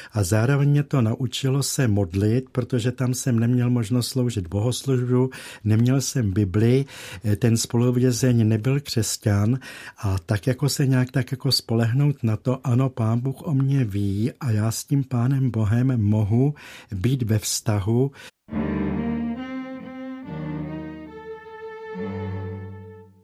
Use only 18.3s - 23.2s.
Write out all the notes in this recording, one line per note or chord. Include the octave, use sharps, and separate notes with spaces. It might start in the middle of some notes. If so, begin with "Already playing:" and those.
D#2 D3 G3 A3
A#3
C4
C4
D#2 D#3 F#3 D4
D#4
A4
G2 F#3